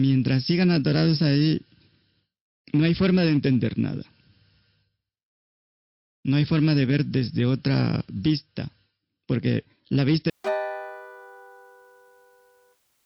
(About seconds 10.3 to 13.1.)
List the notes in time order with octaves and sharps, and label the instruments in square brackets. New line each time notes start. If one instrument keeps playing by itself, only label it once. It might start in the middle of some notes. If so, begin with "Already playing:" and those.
[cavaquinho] G4 B4 D#5 A5